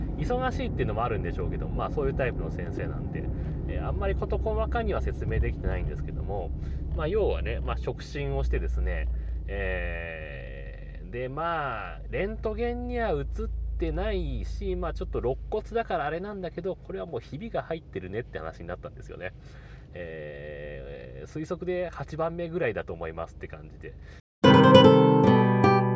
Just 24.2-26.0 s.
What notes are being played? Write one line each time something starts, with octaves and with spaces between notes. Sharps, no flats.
C3 D#3 G3 B4
B4
C5
B4
A4
B2 G3
G4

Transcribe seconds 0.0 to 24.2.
忙しいっていうのもあるんでしょうけど、まあ、そういうタイプの先生なんで、えー、あんまり事細かには説明できてないんですけども、まあ、要はね、まあ、触診をしてですね、えー、で、まあ、レントゲンには映ってないし、まあちょっと肋骨だからあれなんだけど、これはもうひびが入ってるねって話になったんですよね。えー、推測で8番目ぐらいだと思いますって感じで、